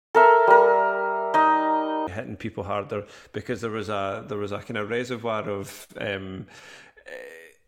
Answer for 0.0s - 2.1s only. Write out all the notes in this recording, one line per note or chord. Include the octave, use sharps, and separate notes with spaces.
A4 A#4 E5
G3 A#4
D#4 D#5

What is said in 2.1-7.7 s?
hitting people harder because there was a there was a kind of reservoir of. Um,